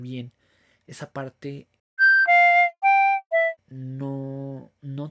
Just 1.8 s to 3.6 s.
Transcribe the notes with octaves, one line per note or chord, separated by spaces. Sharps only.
G6
F5
G5
E5